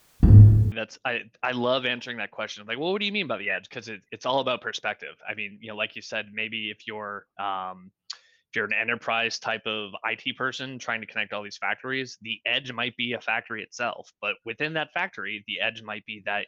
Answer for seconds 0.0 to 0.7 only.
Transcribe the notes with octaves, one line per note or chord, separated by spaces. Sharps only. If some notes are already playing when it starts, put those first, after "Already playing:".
G2
G#2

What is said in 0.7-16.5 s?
That's I I love answering that question. Like, well, what do you mean by the edge? Because it, it's all about perspective. I mean, you know, like you said, maybe if you're um, if you're an enterprise type of IT person trying to connect all these factories, the edge might be a factory itself, but within that factory, the edge might be that